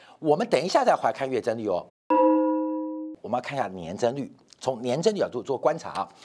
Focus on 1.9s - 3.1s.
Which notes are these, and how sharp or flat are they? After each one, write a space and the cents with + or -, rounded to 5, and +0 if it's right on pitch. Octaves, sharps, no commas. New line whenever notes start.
D#4 +10 C5 -15 B5 -25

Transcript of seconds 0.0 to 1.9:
我们等一下再回来看月增率哦。